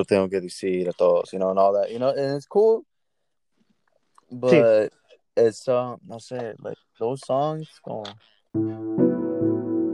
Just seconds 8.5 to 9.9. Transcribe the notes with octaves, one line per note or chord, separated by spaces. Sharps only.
A2
F#3 B3 E4
A2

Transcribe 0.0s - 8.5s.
tengo que decir a todos, you know, and all that, you know, and it's cool. But it's, um, no sé, like those songs, como,